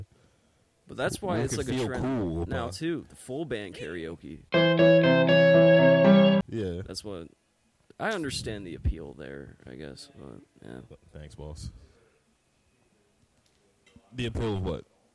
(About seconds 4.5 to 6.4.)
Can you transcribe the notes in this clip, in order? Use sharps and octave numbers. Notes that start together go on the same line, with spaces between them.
E3 C5
E3 C#5
C3 C5
E3 C#5
E3
C3
G3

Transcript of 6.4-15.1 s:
Yeah. That's what I understand the appeal there. I guess. But yeah. Thanks, boss. The appeal of what?